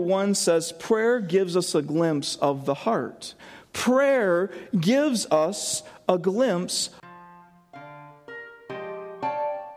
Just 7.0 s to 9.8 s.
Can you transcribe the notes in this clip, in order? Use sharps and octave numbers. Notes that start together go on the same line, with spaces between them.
F3
D3 F5
A#4
F3 G#3 G4 D#5
C#5 D5 F5 G5 A5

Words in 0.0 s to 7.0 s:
one says prayer gives us a glimpse of the heart. Prayer gives us a glimpse